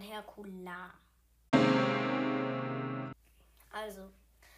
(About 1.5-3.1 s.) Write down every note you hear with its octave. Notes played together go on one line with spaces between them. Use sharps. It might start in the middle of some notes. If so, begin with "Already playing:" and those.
C3 D#3 G#3 A#3 C4 C#4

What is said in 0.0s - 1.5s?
Herkula.